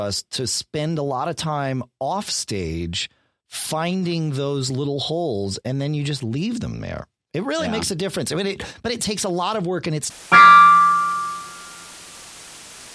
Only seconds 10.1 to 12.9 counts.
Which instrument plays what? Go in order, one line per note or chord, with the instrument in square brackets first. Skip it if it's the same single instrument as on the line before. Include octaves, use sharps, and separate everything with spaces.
[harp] D6 F6 G#6 A6 B6 C7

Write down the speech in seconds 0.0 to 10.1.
us to spend a lot of time off stage finding those little holes and then you just leave them there it really Yeah. makes a difference I mean it but it takes a lot of work and it's